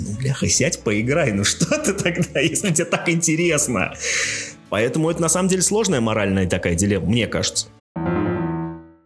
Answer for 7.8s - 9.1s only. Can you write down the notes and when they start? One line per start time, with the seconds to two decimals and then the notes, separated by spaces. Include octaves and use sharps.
7.96 E2
8.06 F2
8.16 G#2
8.26 F2
8.36 E2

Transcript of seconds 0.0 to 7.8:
Ну, бляха, сядь, поиграй, ну что ты тогда, если тебе так интересно? Поэтому это на самом деле сложная моральная такая дилемма, мне кажется.